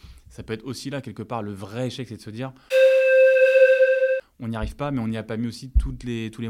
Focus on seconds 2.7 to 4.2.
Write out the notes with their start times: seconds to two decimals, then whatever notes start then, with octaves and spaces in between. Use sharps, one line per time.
2.71 C5